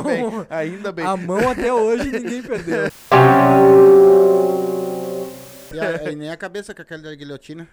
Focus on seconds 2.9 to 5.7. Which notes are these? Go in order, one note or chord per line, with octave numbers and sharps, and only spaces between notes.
C3 F#3 G3 C#4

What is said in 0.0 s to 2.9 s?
bem, Ainda bem. A mão até hoje ninguém perdeu.